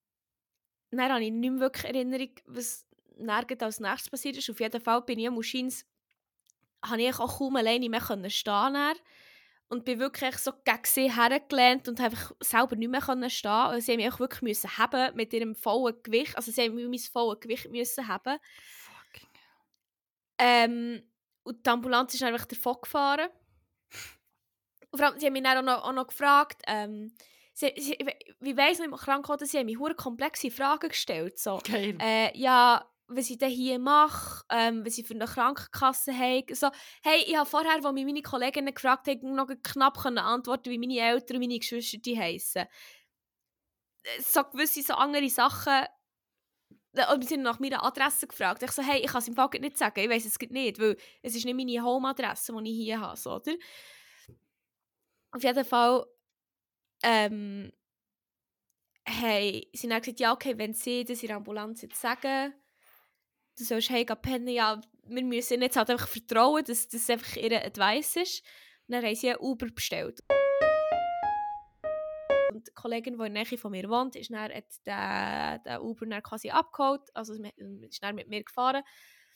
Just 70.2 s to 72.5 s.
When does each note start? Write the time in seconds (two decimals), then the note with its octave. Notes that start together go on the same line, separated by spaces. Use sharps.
70.30 C#5
70.61 D#5
70.92 F5
71.23 G#5
71.84 D#5
72.30 C#5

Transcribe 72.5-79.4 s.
Und die Kollegin, die in der Nähe von mir wohnt, ist dann, hat den, den Uber dann quasi abgeholt, also ist dann mit mir gefahren.